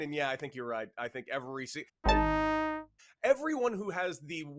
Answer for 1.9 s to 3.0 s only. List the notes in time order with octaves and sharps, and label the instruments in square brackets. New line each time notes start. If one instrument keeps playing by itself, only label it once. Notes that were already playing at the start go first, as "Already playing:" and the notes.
[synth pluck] G#1 A5 [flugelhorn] D#4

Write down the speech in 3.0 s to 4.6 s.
everyone who has the